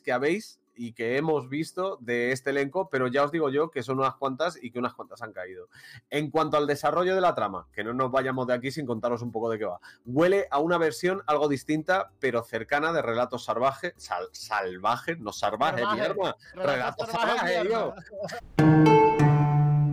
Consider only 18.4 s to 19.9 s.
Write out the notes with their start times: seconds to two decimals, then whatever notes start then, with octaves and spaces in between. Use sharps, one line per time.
18.59 D#3
18.86 A4
19.19 D3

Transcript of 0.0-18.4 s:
que habéis y que hemos visto de este elenco, pero ya os digo yo que son unas cuantas y que unas cuantas han caído. En cuanto al desarrollo de la trama, que no nos vayamos de aquí sin contaros un poco de qué va, huele a una versión algo distinta, pero cercana de relatos salvajes, salvajes, no salvajes, mierda, relatos salvajes,